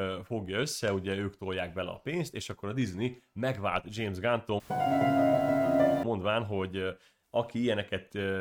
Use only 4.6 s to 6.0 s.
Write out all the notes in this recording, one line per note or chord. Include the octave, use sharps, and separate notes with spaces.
G1 F#5
F5
C#3
E5
G1 F5
C#3 D#5
C#3 E5
C#3 E5
F2 D#5
D5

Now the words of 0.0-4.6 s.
fogja össze, ugye ők tolják bele a pénzt, és akkor a Disney megvált James Gunn-tól